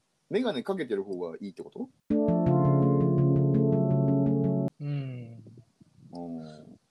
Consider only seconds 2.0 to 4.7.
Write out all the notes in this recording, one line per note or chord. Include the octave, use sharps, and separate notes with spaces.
A3 D4
F3
C#3 F4
C#3
A3
F3
C#3
C#3
A3
F#3
C#3
C#4
A3
F#3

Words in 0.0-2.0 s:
メガネかけてる方がいいってこと？